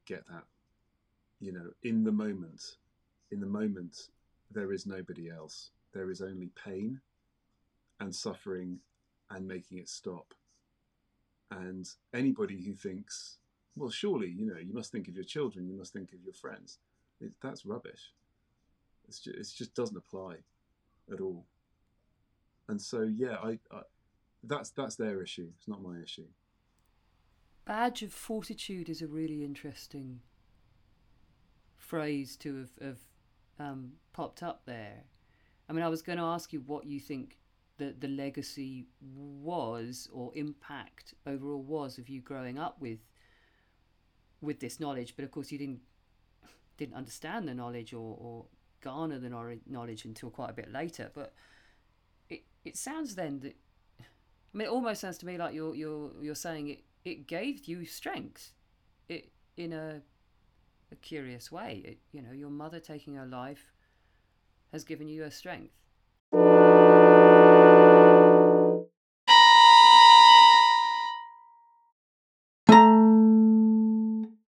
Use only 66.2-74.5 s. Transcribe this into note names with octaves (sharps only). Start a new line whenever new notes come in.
F3 D4 D#4 F#4 A4 B4
A#5 B5
A3 A#5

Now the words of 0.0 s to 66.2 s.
get that. You know, in the moment, in the moment, there is nobody else. There is only pain and suffering and making it stop. And anybody who thinks, well, surely, you know, you must think of your children, you must think of your friends, it, that's rubbish. It's just, it just doesn't apply at all. And so, yeah, I, I that's that's their issue. It's not my issue. Badge of fortitude is a really interesting phrase to have, have um, popped up there. I mean, I was going to ask you what you think the the legacy was or impact overall was of you growing up with with this knowledge, but of course you didn't didn't understand the knowledge or, or garner the knowledge until quite a bit later. But it it sounds then that I mean, it almost sounds to me like you're you're you're saying it it gave you strength, it in a a curious way. It, you know, your mother taking her life has given you a strength.